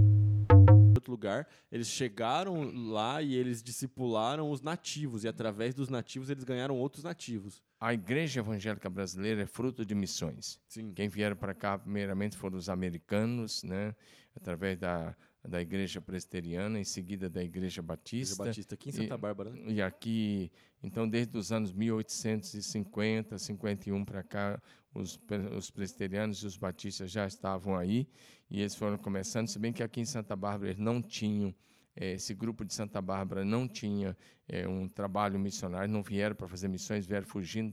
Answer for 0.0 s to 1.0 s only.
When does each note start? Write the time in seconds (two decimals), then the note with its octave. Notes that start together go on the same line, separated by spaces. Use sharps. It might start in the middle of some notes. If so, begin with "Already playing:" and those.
Already playing: G#2
0.50 G2
0.68 G#2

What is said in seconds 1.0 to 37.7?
outro lugar, eles chegaram lá e eles discipularam os nativos e através dos nativos eles ganharam outros nativos. A igreja evangélica brasileira é fruto de missões. Sim. Quem vieram para cá primeiramente foram os americanos, né? Através da da Igreja Presbiteriana, em seguida da Igreja Batista. Igreja Batista aqui em Santa e, Bárbara. Né? E aqui, então, desde os anos 1850, 51 para cá, os, os presbiterianos e os batistas já estavam aí e eles foram começando, se bem que aqui em Santa Bárbara eles não tinham eh, esse grupo de Santa Bárbara não tinha é, um trabalho missionário, não vieram para fazer missões, vieram fugindo